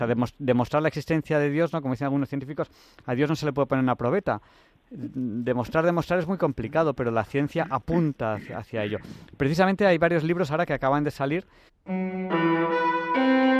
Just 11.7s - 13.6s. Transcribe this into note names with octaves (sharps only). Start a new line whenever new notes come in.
F#3
E3
B4
C4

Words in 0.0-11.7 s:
demostrar la existencia de Dios, ¿no? Como dicen algunos científicos, a Dios no se le puede poner una probeta. Demostrar, demostrar es muy complicado, pero la ciencia apunta hacia ello. Precisamente hay varios libros ahora que acaban de salir